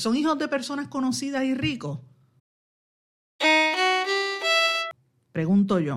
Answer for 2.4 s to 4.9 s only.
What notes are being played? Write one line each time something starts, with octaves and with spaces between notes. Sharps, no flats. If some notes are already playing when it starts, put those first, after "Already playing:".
D#4
F#4
G4
E5